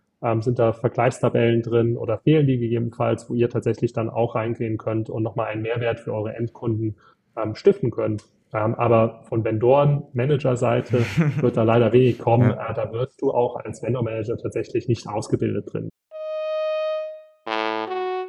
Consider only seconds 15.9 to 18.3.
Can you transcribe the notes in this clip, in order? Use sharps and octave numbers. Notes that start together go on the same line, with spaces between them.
D#5
A2
F#4